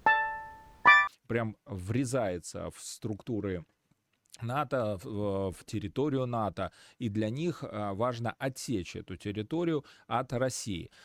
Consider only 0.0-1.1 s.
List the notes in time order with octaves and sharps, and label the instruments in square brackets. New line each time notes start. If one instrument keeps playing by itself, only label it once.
[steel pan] A5
[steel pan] B5 D6 [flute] A6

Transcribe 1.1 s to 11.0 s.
прям врезается в структуры НАТО, в, в территорию НАТО, и для них а, важно отсечь эту территорию от России.